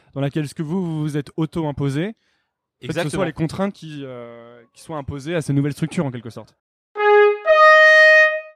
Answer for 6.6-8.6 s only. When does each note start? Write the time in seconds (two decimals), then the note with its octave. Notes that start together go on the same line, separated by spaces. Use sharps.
6.98 G#4
7.48 D#5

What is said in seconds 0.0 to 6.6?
dans laquelle ce que vous vous vous êtes auto-imposé, en fait, ce Exactement. soit les contraintes qui euh, qui soient imposées à ces nouvelles structures en quelque sorte.